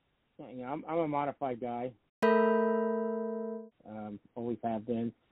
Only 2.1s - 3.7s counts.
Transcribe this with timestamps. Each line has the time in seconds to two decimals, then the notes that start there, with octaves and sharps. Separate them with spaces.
2.22 A3 A4 A#4 E5 B5 G6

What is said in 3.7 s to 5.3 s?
um, always have been.